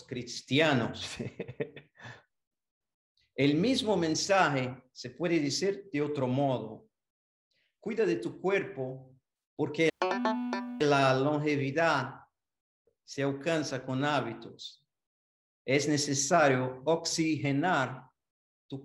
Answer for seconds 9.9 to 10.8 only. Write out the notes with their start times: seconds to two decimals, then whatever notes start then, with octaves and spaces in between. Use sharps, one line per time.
10.02 F#3
10.11 G3 B3
10.25 A3
10.53 G3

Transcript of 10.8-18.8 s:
la longevidad se alcanza con hábitos. Es necesario oxigenar tu